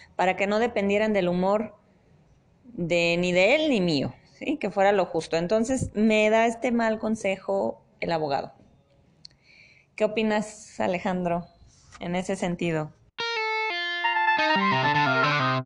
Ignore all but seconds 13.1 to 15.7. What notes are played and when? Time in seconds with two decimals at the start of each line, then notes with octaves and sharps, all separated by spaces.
13.20 A#4
13.36 A4
13.70 F4
14.04 A#5
14.15 A5
14.27 A5
14.38 D#4 A5
14.50 A#5
14.56 G3
14.61 C6
14.71 C3 A#5
14.83 D3 A5
14.95 D3 A5
15.06 C3 F5
15.14 A#4
15.23 D3 C4
15.31 D4
15.39 C3 D#4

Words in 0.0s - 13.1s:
para que no dependieran del humor de ni de él ni mío, ¿sí? que fuera lo justo. Entonces me da este mal consejo el abogado. ¿Qué opinas, Alejandro, en ese sentido,